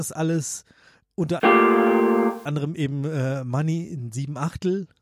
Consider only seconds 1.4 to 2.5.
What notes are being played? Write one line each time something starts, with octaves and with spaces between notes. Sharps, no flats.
A3 A#3 F4 G4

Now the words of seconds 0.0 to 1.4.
das alles, unter